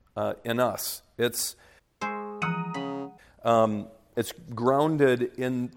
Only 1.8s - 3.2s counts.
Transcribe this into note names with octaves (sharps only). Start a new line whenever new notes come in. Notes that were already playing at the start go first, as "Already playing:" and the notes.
G#3 C5 C#6 D#6 E6
E3 F3 F#5 A#5 D#6 D#7
C#3 F#5 B5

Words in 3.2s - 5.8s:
um, it's grounded in